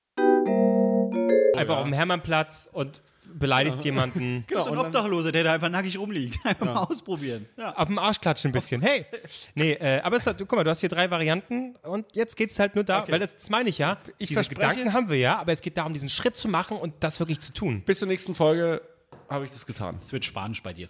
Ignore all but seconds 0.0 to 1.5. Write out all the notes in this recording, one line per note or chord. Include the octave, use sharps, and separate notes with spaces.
B3 D#4 F#4 G4 B4 G5
G3 A#3 A#4 C5 E5
A#3 F4 C#5
G#4 A4 C5 C#5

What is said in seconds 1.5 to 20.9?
einfach ja. auf den Hermannplatz und beleidigst jemanden. Genau, So ein Obdachloser, der da einfach nackig rumliegt. Einfach mal ausprobieren. Ja. Auf dem Arsch klatschen ein bisschen. Hey! Nee, äh, aber es hat, guck mal, du hast hier drei Varianten und jetzt geht's halt nur da, Okay. weil das, das meine ich ja. Ich Diese verspreche- Gedanken haben wir ja, aber es geht darum, diesen Schritt zu machen und das wirklich zu tun. bis zur nächsten Folge habe ich das getan. Es wird Spanisch bei dir.